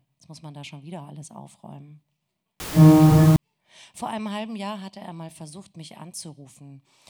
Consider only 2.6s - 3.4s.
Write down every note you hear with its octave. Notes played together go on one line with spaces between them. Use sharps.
D#3